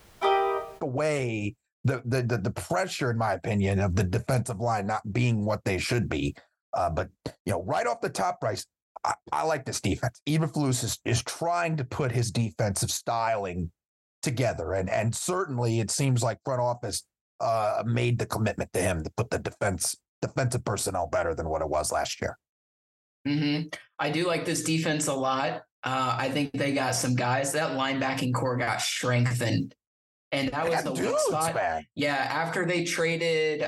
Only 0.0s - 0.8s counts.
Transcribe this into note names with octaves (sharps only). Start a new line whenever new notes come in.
E4 G4 A#4 D#5